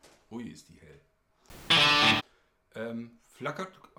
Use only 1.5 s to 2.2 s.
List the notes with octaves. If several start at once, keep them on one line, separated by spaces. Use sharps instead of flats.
E3
D3
A2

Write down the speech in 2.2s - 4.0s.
Ähm, flackert